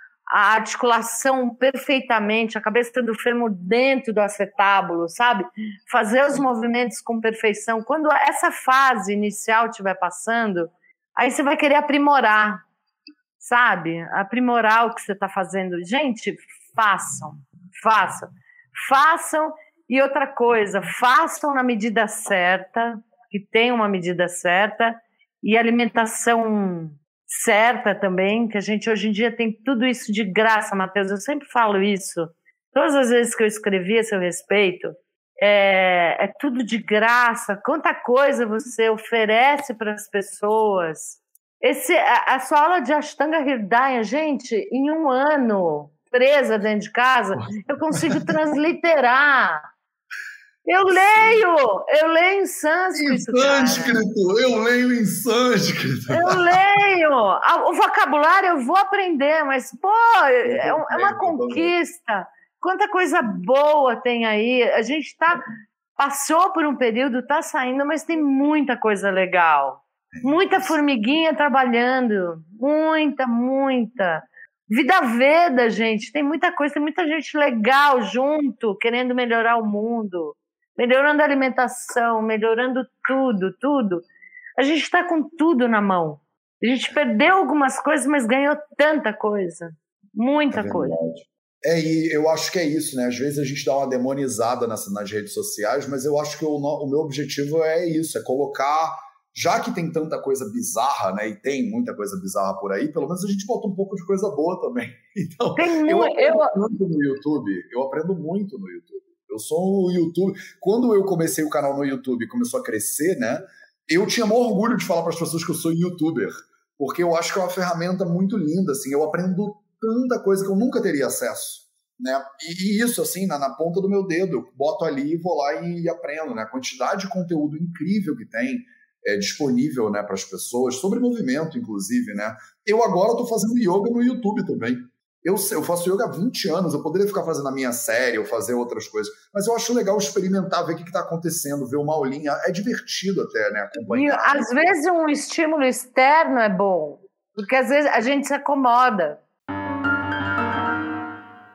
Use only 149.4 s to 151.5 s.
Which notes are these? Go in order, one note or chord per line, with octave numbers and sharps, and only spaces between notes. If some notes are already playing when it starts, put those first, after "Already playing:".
G2
C#4
G2 F6
G2
G6
G2
F6
A#3 E6
G#2 G6
F6